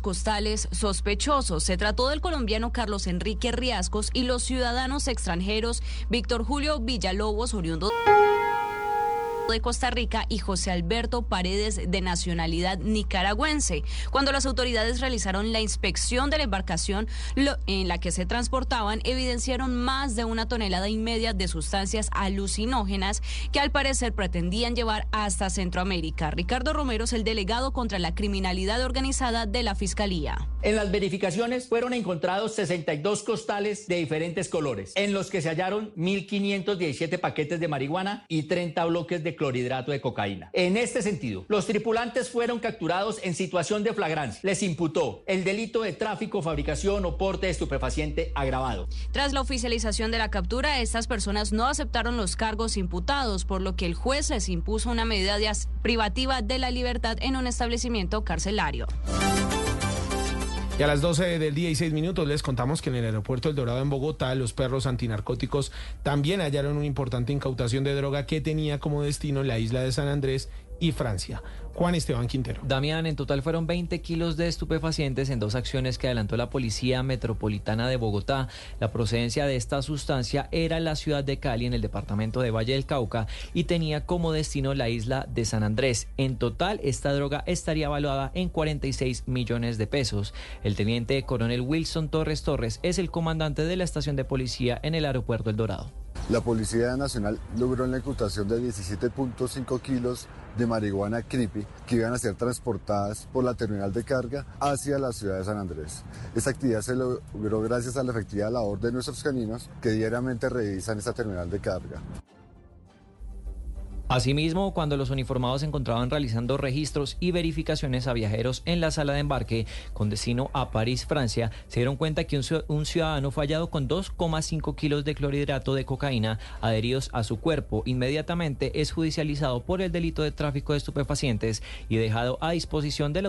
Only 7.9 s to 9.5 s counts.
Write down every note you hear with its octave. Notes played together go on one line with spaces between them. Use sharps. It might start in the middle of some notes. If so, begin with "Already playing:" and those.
Already playing: A#4
G#4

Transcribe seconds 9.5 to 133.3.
de Costa Rica, y José Alberto Paredes, de nacionalidad nicaragüense. Cuando las autoridades realizaron la inspección de la embarcación en la que se transportaban, evidenciaron más de una tonelada y media de sustancias alucinógenas que al parecer pretendían llevar hasta Centroamérica. Ricardo Romero es el delegado contra la criminalidad organizada de la Fiscalía. En las verificaciones fueron encontrados 62 costales de diferentes colores, en los que se hallaron 1.517 paquetes de marihuana y 30 bloques de clorhidrato de cocaína. En este sentido, los tripulantes fueron capturados en situación de flagrancia. Les imputó el delito de tráfico, fabricación o porte de estupefaciente agravado. Tras la oficialización de la captura, estas personas no aceptaron los cargos imputados, por lo que el juez les impuso una medida privativa de la libertad en un establecimiento carcelario. Y a las 12 del día y 6 minutos les contamos que en el aeropuerto El Dorado en Bogotá los perros antinarcóticos también hallaron una importante incautación de droga que tenía como destino la isla de San Andrés y Francia. Juan Esteban Quintero. Damián, en total fueron 20 kilos de estupefacientes en dos acciones que adelantó la Policía Metropolitana de Bogotá. La procedencia de esta sustancia era la ciudad de Cali, en el departamento de Valle del Cauca, y tenía como destino la isla de San Andrés. En total, esta droga estaría evaluada en 46 millones de pesos. El teniente coronel Wilson Torres Torres es el comandante de la estación de policía en el aeropuerto El Dorado. La Policía Nacional logró la incautación de 17.5 kilos de marihuana creepy que iban a ser transportadas por la terminal de carga hacia la ciudad de San Andrés. Esta actividad se logró gracias a la efectiva labor de nuestros caninos que diariamente revisan esta terminal de carga. Asimismo, cuando los uniformados se encontraban realizando registros y verificaciones a viajeros en la sala de embarque con destino a París, Francia, se dieron cuenta que un ciudadano fallado con 2,5 kilos de clorhidrato de cocaína adheridos a su cuerpo inmediatamente es judicializado por el delito de tráfico de estupefacientes y dejado a disposición de la